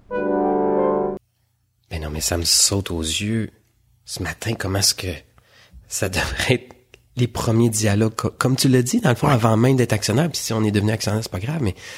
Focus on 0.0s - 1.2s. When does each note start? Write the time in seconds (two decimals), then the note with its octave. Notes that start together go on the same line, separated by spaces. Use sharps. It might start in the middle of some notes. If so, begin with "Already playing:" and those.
0.11 D2 D3 G3 B4
0.44 G4
0.76 C5